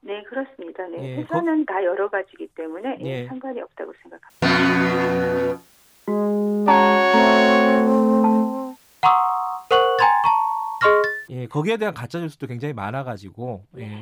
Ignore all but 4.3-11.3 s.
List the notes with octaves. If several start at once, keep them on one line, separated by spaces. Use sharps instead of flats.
F2 B2 B3
G#3 F#4
C#4 F#4 C#5 A5 A#5
A3 C4 A#5
A5
F#5 A#5 C6 C#6 D#6 E6
A#4 C5 F#5 C#6 F#6 F#7
G5 G#5 A#5 C6 G#6 A6
A5 A#5 C#6
G#4 D#5 C6 C#6 F6 A#6
A6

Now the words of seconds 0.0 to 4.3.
네, 그렇습니다. 네, 예, 회사는 거... 다 여러 가지기 때문에 예, 예. 상관이 없다고 생각합니다.